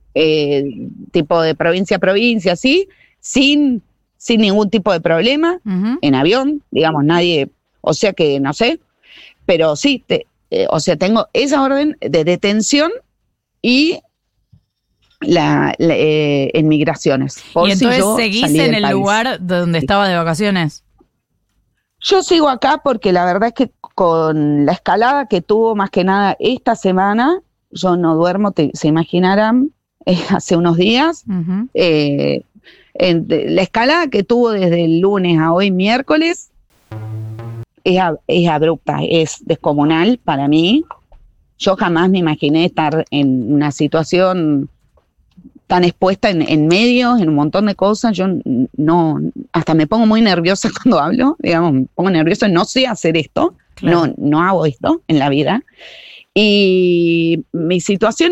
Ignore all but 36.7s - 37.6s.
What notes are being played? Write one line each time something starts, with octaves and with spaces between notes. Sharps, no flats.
A2
A#2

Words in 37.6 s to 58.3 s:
es, ab- es abrupta, es descomunal para mí. Yo jamás me imaginé estar en una situación tan expuesta en, en medios, en un montón de cosas. Yo no, hasta me pongo muy nerviosa cuando hablo, digamos, me pongo nerviosa, no sé hacer esto, Claro. no, no hago esto en la vida. Y mi situación